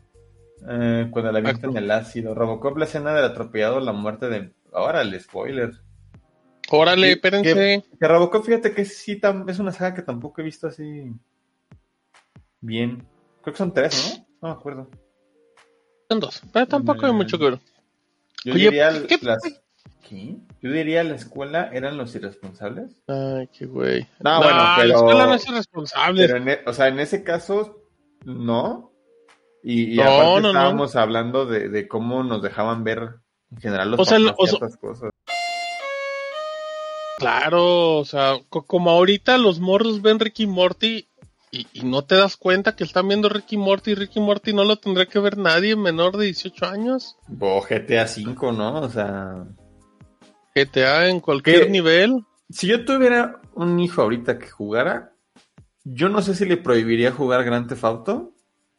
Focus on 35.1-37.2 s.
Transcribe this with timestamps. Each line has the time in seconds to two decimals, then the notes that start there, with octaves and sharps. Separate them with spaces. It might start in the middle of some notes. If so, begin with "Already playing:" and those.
35.28 F5
35.81 C#5
36.34 D#5